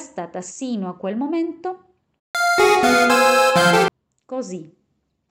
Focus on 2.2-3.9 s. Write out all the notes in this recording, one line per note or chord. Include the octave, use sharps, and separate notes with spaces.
F5
F#4 G#4
B3 F5
C5 G#5 E6
F3 F5 G6
G4 A4